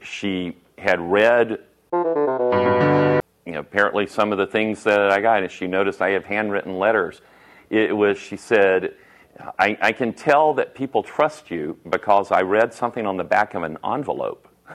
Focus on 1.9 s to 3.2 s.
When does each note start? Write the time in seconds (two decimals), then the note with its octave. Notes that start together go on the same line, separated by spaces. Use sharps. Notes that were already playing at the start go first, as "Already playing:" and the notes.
1.93 F3
2.04 E3
2.15 D3
2.27 C3
2.39 B2
2.52 G2
2.66 G2
2.81 D3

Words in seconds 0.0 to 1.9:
she had read,